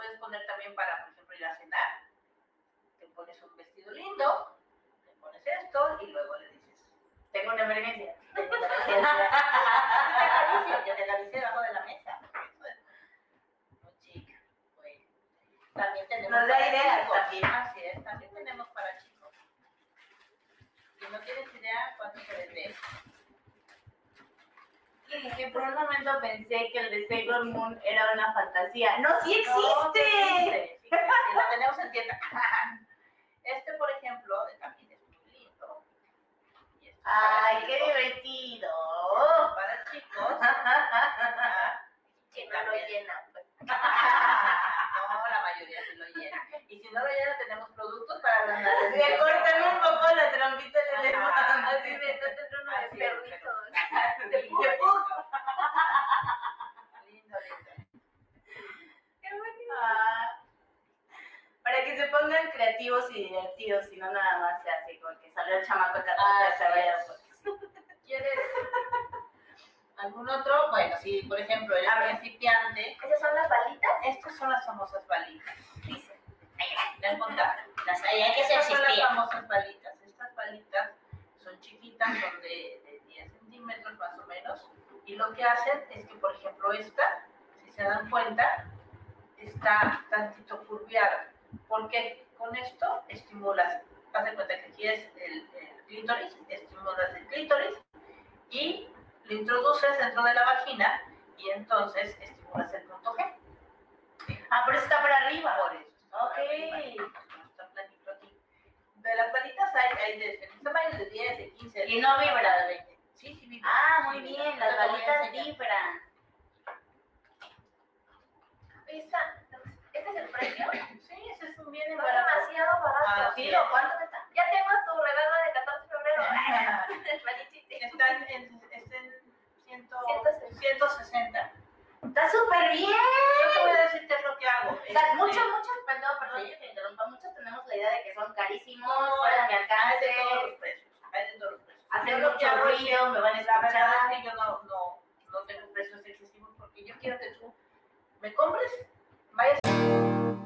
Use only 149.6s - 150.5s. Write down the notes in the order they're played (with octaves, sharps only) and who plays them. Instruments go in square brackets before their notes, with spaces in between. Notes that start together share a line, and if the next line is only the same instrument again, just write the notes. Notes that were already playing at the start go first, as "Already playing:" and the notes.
[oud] A#2 D#3 G3